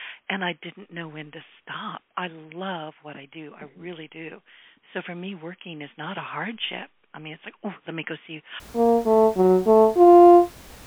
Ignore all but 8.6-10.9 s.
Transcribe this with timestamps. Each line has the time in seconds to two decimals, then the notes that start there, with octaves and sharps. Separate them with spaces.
8.76 A#3
9.06 A3
9.37 F#3
9.66 A3
9.97 F4